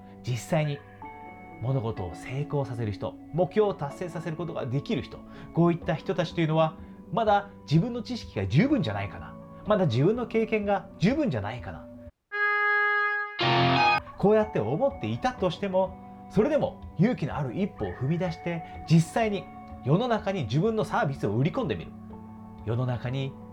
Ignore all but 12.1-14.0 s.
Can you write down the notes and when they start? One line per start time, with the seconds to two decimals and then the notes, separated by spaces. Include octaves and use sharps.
12.33 G#4
13.41 C3 F4
13.76 D#4 G#5